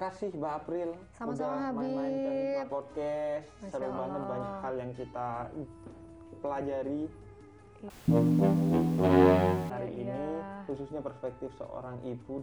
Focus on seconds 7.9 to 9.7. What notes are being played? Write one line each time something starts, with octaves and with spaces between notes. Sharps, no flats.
A#2 E3 B3 D4
G2
E2
F#2